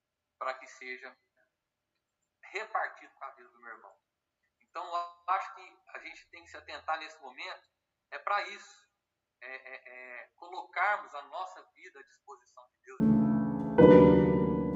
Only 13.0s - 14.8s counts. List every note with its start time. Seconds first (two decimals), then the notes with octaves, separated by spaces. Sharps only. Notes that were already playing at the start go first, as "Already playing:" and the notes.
Already playing: D2 C#3 E3 A3
13.78 D#2 C#3 F#3 A#3 D4 B4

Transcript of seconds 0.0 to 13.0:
para que seja repartido com a vida do meu irmão. Então, eu acho que a gente tem que se atentar nesse momento é para isso. É, é, é, colocarmos a nossa vida à disposição de Deus.